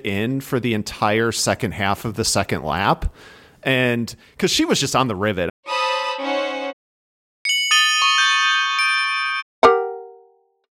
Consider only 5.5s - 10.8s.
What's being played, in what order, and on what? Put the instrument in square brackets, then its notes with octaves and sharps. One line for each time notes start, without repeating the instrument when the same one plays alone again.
[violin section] C5 C#5 A5 B5 D#6 E6
C#4 D#4 C5 F#5
[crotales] C#7 F#7
D#6 A6 D#7 F#7 G7
C#6
G6
D7
[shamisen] G4 A#4 F#5